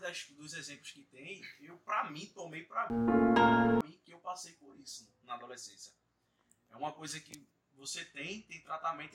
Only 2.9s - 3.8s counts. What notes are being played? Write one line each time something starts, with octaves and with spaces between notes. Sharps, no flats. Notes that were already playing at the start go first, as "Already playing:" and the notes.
Already playing: A#2
A3 C#4 F4
A#2 A#3 A#4
A3